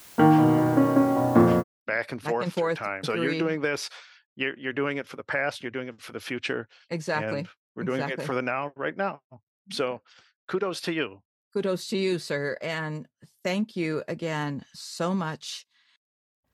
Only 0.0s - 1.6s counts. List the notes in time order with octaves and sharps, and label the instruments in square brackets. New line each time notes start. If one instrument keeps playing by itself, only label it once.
[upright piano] D#3 [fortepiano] A#3
[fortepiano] B2
B2
C#4
C#4
B2
[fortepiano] F2 [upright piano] A#2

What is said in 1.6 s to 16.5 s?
back and forth, back and forth time. So you're doing this, you're you're doing it for the past, you're doing it for the future. Exactly. we're doing exactly. it for the now, right now. So kudos to you. Kudos to you, sir. And thank you again so much.